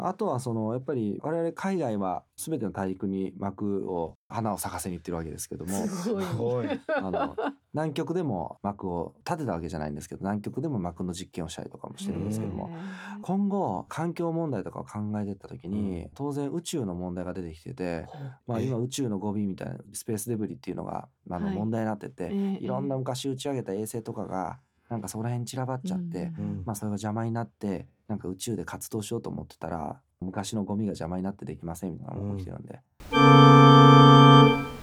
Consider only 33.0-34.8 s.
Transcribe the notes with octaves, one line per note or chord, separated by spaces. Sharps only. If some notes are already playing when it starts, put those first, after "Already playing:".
C#3 A#3 B3 A4 D6 G6